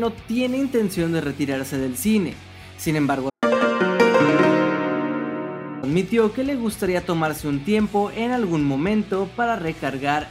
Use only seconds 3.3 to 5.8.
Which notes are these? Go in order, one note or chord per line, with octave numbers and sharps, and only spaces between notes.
A#3 D5
C5
A#3 D5
F#3
A#3 A#4
C5
D3
D#4
F#3 D#4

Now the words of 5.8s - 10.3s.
admitió que le gustaría tomarse un tiempo en algún momento para recargar